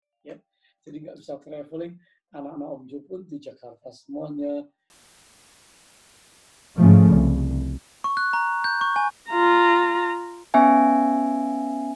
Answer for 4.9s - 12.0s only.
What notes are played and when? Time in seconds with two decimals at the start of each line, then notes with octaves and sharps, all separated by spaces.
6.76 G#2 C#3 F3 A3
7.11 C2
8.04 C#6
8.17 F#6
8.33 A#5
8.64 G6
8.81 C#6
8.96 G#5
9.30 F4 A#5
10.54 B3 C#4 E5 G#5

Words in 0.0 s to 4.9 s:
Ya, jadi nggak bisa traveling. Anak-anak Om Jo pun di Jakarta semuanya.